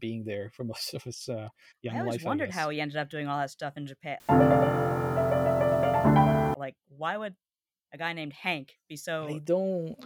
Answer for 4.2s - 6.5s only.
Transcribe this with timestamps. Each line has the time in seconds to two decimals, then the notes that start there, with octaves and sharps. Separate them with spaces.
4.29 F1 F2 D3 F5 A5
4.39 D5 F5
4.50 D5 F5
4.62 D5
5.16 E5
5.31 D5
5.46 E5
5.61 D5
5.72 E5
5.83 D5 F5
5.94 F5 A5
6.04 D2 D3 A3 D4
6.16 G5 B5
6.26 E5